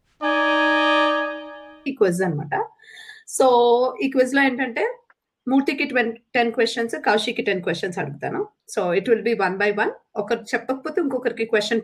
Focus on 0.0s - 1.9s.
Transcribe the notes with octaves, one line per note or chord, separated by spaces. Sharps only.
D#4 D5 G#5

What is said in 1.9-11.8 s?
ఈ క్విజ్ అనమాట సో ఈ క్విజ్లో ఏంటంటే మూర్తికి టెన్ క్వశ్చన్స్ కౌశికి టెన్ క్వశ్చన్స్ అడుగుతాను. So it will be one by one ఒకరు చెప్పకపోతే ఇంకొకరికి క్వశ్చన్